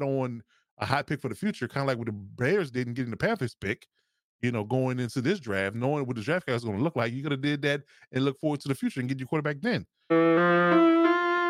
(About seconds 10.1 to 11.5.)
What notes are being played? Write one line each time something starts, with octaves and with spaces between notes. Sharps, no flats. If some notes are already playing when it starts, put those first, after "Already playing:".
Already playing: E3
F3
E4
F4